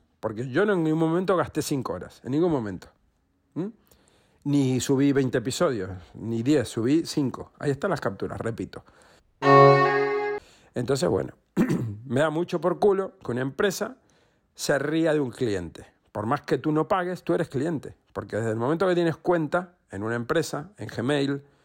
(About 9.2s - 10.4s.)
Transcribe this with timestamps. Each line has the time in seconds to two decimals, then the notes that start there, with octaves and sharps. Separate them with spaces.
9.43 C#3 F#4
9.85 G#4